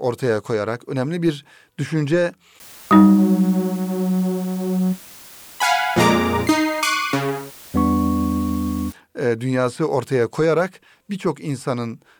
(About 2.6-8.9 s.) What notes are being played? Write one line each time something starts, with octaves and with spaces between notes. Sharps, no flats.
F#3 G3 D#4
F5 F#5 G#5 B5
F2 A#2 G#3 A#5 D6
D#4 C7
C#6 D6 F#6 C7 D#7
C#3
E2 G3 B3 D4 C#6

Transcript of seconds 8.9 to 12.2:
e, dünyası ortaya koyarak birçok insanın